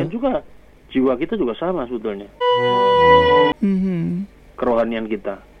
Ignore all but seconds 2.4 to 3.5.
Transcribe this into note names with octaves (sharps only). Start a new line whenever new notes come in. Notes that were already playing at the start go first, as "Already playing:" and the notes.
Already playing: B4
B2
G3
E2
C#4
D3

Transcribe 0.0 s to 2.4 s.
Demikian juga jiwa kita juga sama sebetulnya.